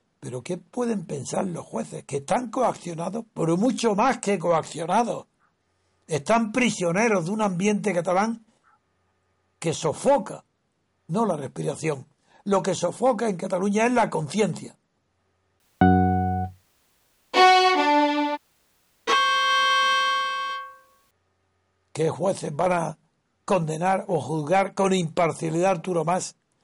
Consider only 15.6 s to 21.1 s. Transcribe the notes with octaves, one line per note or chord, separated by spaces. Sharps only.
F#2 F#5
F#4
D4
C5 C#6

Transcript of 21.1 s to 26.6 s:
¿Qué jueces van a condenar o juzgar con imparcialidad Arturo Más